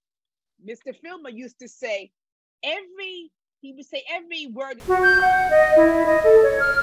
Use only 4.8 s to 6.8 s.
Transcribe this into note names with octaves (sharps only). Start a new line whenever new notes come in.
F#4
G6
F#5
D#5
E4
D#5
A4
C#5
F6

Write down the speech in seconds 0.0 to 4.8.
Mr. Fillmore used to say, every, he would say, every word